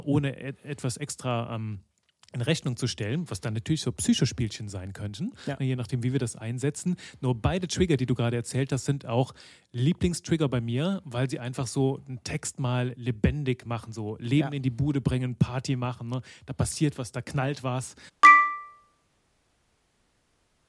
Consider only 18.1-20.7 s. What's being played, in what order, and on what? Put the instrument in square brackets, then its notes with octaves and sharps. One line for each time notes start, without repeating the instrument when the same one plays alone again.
[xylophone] D6 B6 D7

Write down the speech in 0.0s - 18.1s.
ohne et etwas extra ähm, in Rechnung zu stellen, was dann natürlich so Psychospielchen sein könnten, ja. je nachdem, wie wir das einsetzen. Nur beide Trigger, die du gerade erzählt hast, sind auch Lieblingstrigger bei mir, weil sie einfach so einen Text mal lebendig machen, so Leben ja. in die Bude bringen, Party machen, ne? da passiert was, da knallt was